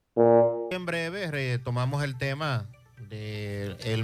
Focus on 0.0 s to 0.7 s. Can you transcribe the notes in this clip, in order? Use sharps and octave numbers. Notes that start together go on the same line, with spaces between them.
A#2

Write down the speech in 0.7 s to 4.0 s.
en breve retomamos el tema del